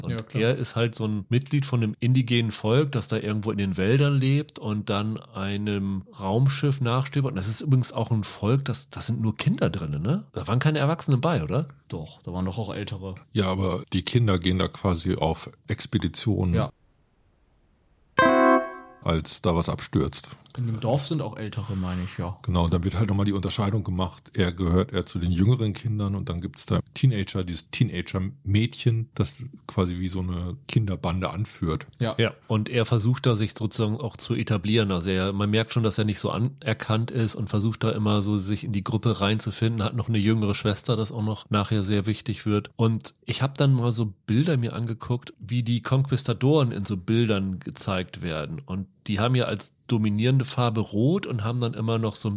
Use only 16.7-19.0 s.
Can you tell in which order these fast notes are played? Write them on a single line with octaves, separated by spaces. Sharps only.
C5 E4 C4 F#4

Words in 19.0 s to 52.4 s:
als da was abstürzt. In dem Dorf sind auch ältere, meine ich, ja. Genau, dann wird halt nochmal die Unterscheidung gemacht. Er gehört eher zu den jüngeren Kindern und dann gibt's da Teenager, dieses Teenager-Mädchen, das quasi wie so eine Kinderbande anführt. Ja. ja. Und er versucht da sich sozusagen auch zu etablieren. Also er, man merkt schon, dass er nicht so anerkannt ist und versucht da immer so sich in die Gruppe reinzufinden. Hat noch eine jüngere Schwester, das auch noch nachher sehr wichtig wird. Und ich habe dann mal so Bilder mir angeguckt, wie die Konquistadoren in so Bildern gezeigt werden. Und die haben ja als dominierende Farbe rot und haben dann immer noch so ein